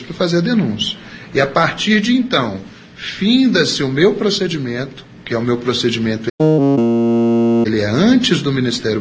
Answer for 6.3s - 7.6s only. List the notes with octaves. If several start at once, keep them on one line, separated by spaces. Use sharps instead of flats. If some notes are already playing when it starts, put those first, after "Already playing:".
D#3
C#3
A#2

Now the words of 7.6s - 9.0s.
ele é antes do Ministério